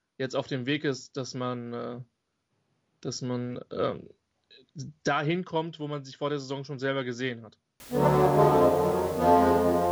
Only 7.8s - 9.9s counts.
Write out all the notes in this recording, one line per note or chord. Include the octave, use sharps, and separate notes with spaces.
D2 D3 F#3 B3
D4
B3
A#3
F2 D3 F3 G#3
F2 D#3 F#3
F2 F3 B3
G#3
F2 F3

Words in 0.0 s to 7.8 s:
jetzt auf dem Weg ist, dass man, äh, dass man äh, dahin kommt, wo man sich vor der Saison schon selber gesehen hat.